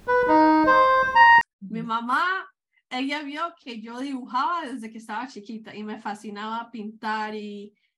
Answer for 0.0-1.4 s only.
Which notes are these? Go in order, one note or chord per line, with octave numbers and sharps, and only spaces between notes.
B4
D#4
C5
A#5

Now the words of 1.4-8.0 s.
Mi mamá ella vio que yo dibujaba desde que estaba chiquita y me fascinaba pintar y